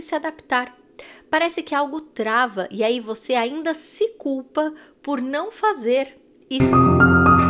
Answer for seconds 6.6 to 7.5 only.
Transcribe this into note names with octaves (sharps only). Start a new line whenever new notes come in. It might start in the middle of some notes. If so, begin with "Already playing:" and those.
Already playing: F2 C3
D#6
F2
F6
D#6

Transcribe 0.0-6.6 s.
se adaptar. Parece que algo trava e aí você ainda se culpa por não fazer e